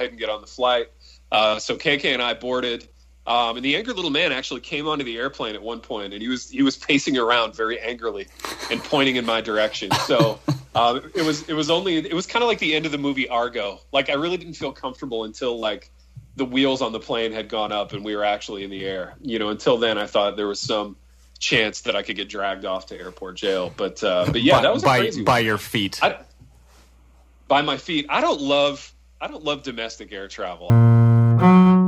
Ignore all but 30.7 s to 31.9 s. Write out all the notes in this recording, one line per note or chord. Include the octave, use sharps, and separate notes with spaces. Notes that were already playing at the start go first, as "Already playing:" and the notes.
Already playing: A#2
F#3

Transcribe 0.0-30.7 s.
ahead and get on the flight. Uh, so KK and I boarded, um, and the angry little man actually came onto the airplane at one point, and he was he was pacing around very angrily and pointing in my direction. So uh, it was it was only it was kind of like the end of the movie Argo. Like I really didn't feel comfortable until like the wheels on the plane had gone up and we were actually in the air. You know, until then, I thought there was some chance that I could get dragged off to airport jail. But uh, but yeah, by, that was by crazy by your feet. I, by my feet. I don't love I don't love domestic air travel.